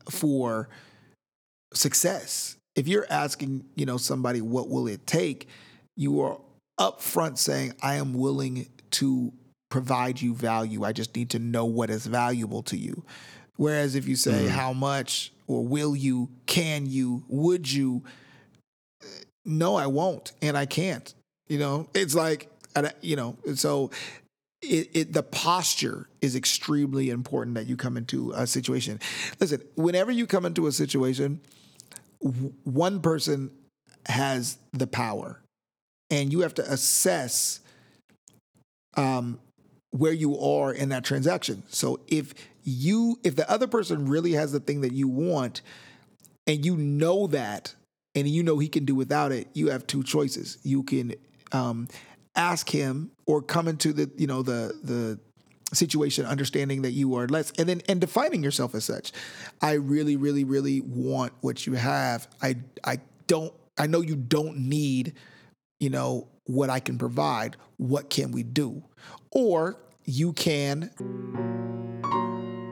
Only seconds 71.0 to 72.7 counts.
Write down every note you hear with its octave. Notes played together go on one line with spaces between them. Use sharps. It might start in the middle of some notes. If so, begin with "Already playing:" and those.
Already playing: B2 G3
A#2 F#3
C#6
A#2 F#3 A#5 C6